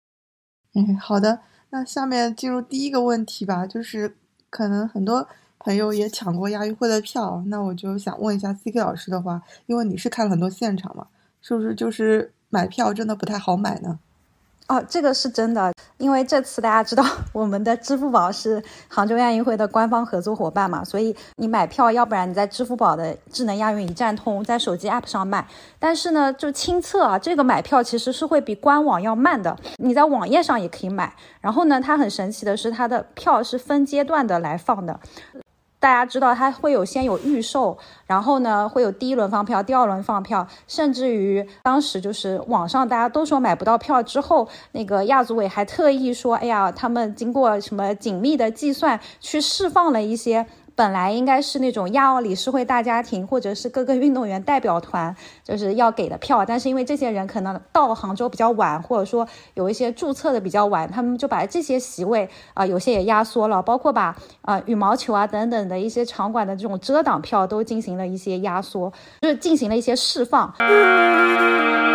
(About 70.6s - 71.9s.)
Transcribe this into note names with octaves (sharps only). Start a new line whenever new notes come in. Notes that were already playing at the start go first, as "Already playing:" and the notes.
Already playing: A#2 F#3 A#3
G#4
F#4
F4
E4
F4
F4
D#4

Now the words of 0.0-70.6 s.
嗯，好的，那下面进入第一个问题吧，就是可能很多。朋友也抢过亚运会的票，那我就想问一下 C K 老师的话，因为你是看了很多现场嘛，是不是就是买票真的不太好买呢？哦，这个是真的，因为这次大家知道 我们的支付宝是杭州亚运会的官方合作伙伴嘛，所以你买票，要不然你在支付宝的智能亚运一站通，在手机 App 上买。但是呢，就亲测啊，这个买票其实是会比官网要慢的。你在网页上也可以买，然后呢，它很神奇的是，它的票是分阶段的来放的。大家知道它会有先有预售，然后呢会有第一轮放票，第二轮放票，甚至于当时就是网上大家都说买不到票之后，那个亚组委还特意说，哎呀，他们经过什么紧密的计算去释放了一些。本来应该是那种亚奥理事会大家庭，或者是各个运动员代表团，就是要给的票，但是因为这些人可能到杭州比较晚，或者说有一些注册的比较晚，他们就把这些席位啊，有些也压缩了，包括把啊羽毛球啊等等的一些场馆的这种遮挡票都进行了一些压缩，就是进行了一些释放。